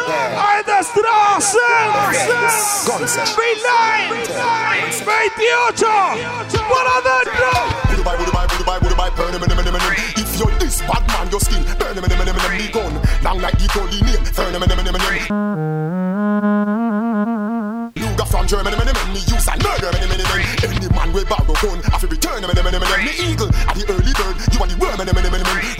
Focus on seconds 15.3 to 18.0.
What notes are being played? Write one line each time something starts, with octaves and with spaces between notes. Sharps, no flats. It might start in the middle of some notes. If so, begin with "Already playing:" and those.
Already playing: G#3
D#3
F#3
G#3
G#3
G#3
A#3
G#3
A#3
G#3
A#3
G#3
A#3
G#3
A#3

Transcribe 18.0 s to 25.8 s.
Luger from Germany, me use and murder them in a minute. Any man with borrow gun, I fi return them in a minute. Me eagle, at the early bird, you are the worm in a minute.